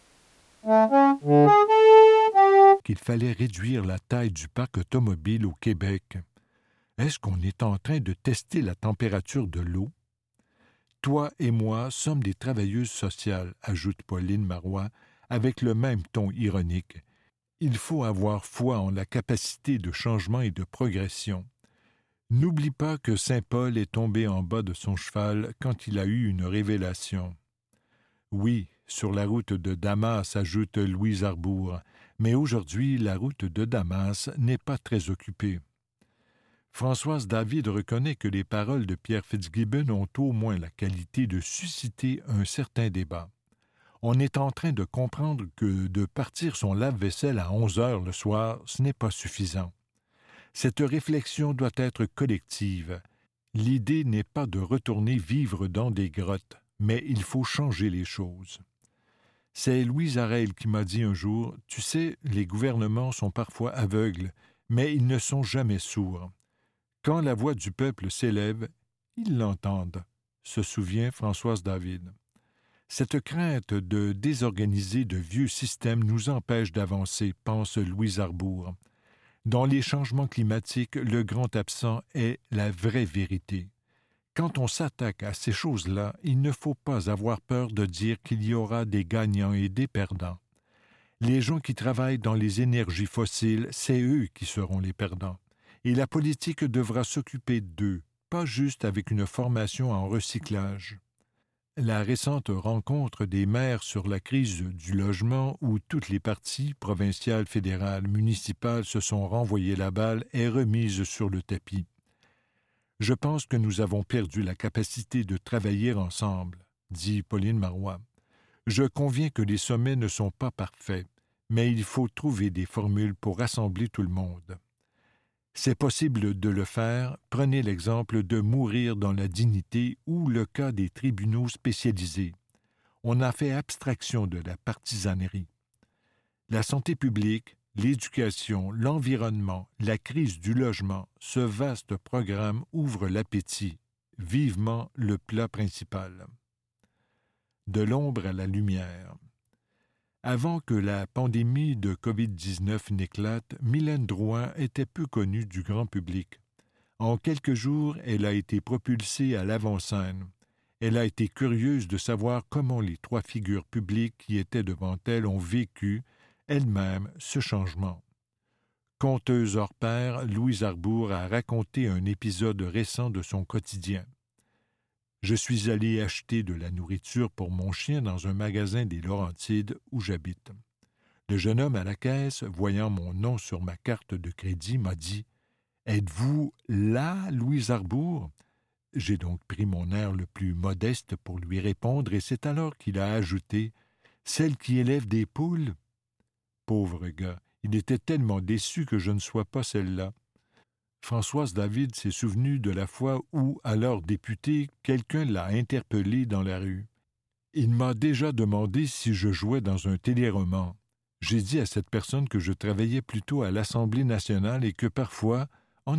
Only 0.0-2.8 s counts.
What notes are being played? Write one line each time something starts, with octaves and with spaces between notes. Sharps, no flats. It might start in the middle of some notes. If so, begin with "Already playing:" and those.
A3
C#4
D3
G#4
A4
G4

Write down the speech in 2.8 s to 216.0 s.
qu'il fallait réduire la taille du parc automobile au Québec. Est-ce qu'on est en train de tester la température de l'eau? Toi et moi sommes des travailleuses sociales, ajoute Pauline Marois, avec le même ton ironique. Il faut avoir foi en la capacité de changement et de progression. N'oublie pas que saint Paul est tombé en bas de son cheval quand il a eu une révélation. Oui, sur la route de Damas, ajoute Louise Arbour, mais aujourd'hui la route de Damas n'est pas très occupée. Françoise David reconnaît que les paroles de Pierre Fitzgibbon ont au moins la qualité de susciter un certain débat. On est en train de comprendre que de partir son lave-vaisselle à onze heures le soir, ce n'est pas suffisant. Cette réflexion doit être collective. L'idée n'est pas de retourner vivre dans des grottes, mais il faut changer les choses. C'est Louise Arel qui m'a dit un jour Tu sais, les gouvernements sont parfois aveugles, mais ils ne sont jamais sourds. Quand la voix du peuple s'élève, ils l'entendent, se souvient Françoise David. Cette crainte de désorganiser de vieux systèmes nous empêche d'avancer, pense Louise Arbour. Dans les changements climatiques, le grand absent est la vraie vérité. Quand on s'attaque à ces choses-là, il ne faut pas avoir peur de dire qu'il y aura des gagnants et des perdants. Les gens qui travaillent dans les énergies fossiles, c'est eux qui seront les perdants. Et la politique devra s'occuper d'eux, pas juste avec une formation en recyclage. La récente rencontre des maires sur la crise du logement où toutes les parties provinciales, fédérales, municipales se sont renvoyées la balle est remise sur le tapis. Je pense que nous avons perdu la capacité de travailler ensemble, dit Pauline Marois. Je conviens que les sommets ne sont pas parfaits, mais il faut trouver des formules pour rassembler tout le monde. C'est possible de le faire, prenez l'exemple de mourir dans la dignité ou le cas des tribunaux spécialisés. On a fait abstraction de la partisanerie. La santé publique, l'éducation, l'environnement, la crise du logement, ce vaste programme ouvre l'appétit, vivement le plat principal. De l'ombre à la lumière. Avant que la pandémie de COVID-19 n'éclate, Mylène Drouin était peu connue du grand public. En quelques jours, elle a été propulsée à l'avant-scène. Elle a été curieuse de savoir comment les trois figures publiques qui étaient devant elle ont vécu, elles-mêmes, ce changement. Conteuse hors pair, Louise Arbour a raconté un épisode récent de son quotidien. Je suis allé acheter de la nourriture pour mon chien dans un magasin des Laurentides où j'habite. Le jeune homme à la caisse, voyant mon nom sur ma carte de crédit, m'a dit Êtes-vous là, Louise Arbour J'ai donc pris mon air le plus modeste pour lui répondre, et c'est alors qu'il a ajouté Celle qui élève des poules Pauvre gars, il était tellement déçu que je ne sois pas celle-là. Françoise David s'est souvenu de la fois où, alors député, quelqu'un l'a interpellé dans la rue. Il m'a déjà demandé si je jouais dans un téléroman. J'ai dit à cette personne que je travaillais plutôt à l'Assemblée nationale et que parfois, en